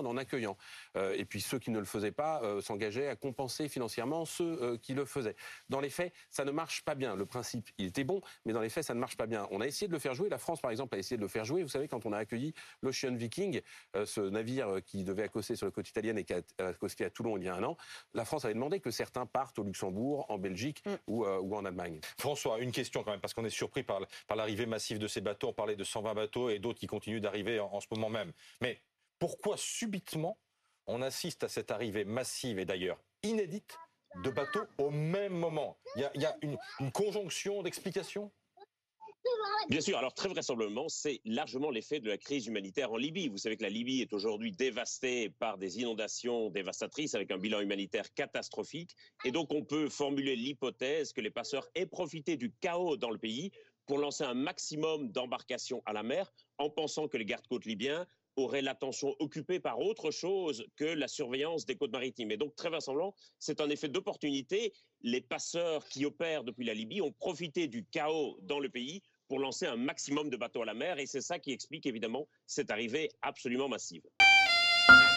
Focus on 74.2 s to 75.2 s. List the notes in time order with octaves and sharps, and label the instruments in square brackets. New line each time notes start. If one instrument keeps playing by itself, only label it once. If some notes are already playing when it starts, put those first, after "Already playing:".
Already playing: [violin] G5
F5
[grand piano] F6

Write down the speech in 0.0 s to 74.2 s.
en en accueillant. Euh, et puis ceux qui ne le faisaient pas euh, s'engageaient à compenser financièrement ceux qui le faisaient. Dans les faits, ça ne marche pas bien. Le principe, il était bon, mais dans les faits, ça ne marche pas bien. On a essayé de le faire jouer. La France, par exemple, a essayé de le faire jouer. Vous savez, quand on a accueilli l'Ocean Viking, euh, ce navire qui devait accoster sur la côte italienne et qui a accosté à Toulon il y a un an, la France avait demandé que certains partent au Luxembourg, en Belgique mm. ou, euh, ou, en Allemagne. François, une question quand même, parce qu'on est surpris par, par l'arrivée massive de ces bateaux. On parlait de 120 bateaux et d'autres qui continuent d'arriver en, ce moment même. Mais pourquoi subitement on assiste à cette arrivée massive et d'ailleurs inédite de bateaux au même moment? Il y a, une, une conjonction d'explications? Bien sûr, alors très vraisemblablement, c'est largement l'effet de la crise humanitaire en Libye. Vous savez que la Libye est aujourd'hui dévastée par des inondations dévastatrices avec un bilan humanitaire catastrophique. Et donc on peut formuler l'hypothèse que les passeurs aient profité du chaos dans le pays pour lancer un maximum d'embarcations à la mer en pensant que les gardes-côtes libyens auraient l'attention occupée par autre chose que la surveillance des côtes maritimes. Et donc, très vraisemblablement, c'est un effet d'opportunité. Les passeurs qui opèrent depuis la Libye ont profité du chaos dans le pays pour lancer un maximum de bateaux à la mer. Et c'est ça qui explique évidemment cette arrivée absolument massive.